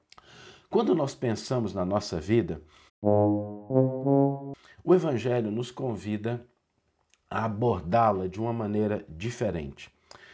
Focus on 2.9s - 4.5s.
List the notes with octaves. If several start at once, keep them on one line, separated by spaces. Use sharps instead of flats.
G#2
C3
C#3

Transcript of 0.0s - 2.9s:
Quando nós pensamos na nossa vida,